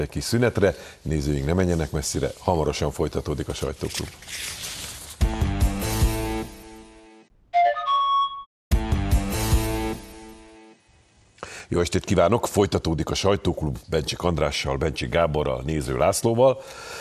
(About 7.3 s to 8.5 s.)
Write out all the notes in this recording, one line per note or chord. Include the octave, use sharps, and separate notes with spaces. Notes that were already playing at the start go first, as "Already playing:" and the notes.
F5
D5
D#6
C#6